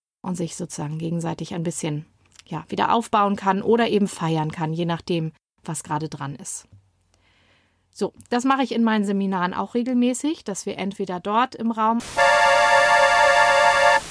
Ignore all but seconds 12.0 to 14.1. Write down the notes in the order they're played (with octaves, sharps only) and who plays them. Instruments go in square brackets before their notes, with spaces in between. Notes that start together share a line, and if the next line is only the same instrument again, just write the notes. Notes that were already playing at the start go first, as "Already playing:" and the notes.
[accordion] C#5 D5 F5 A5 A#5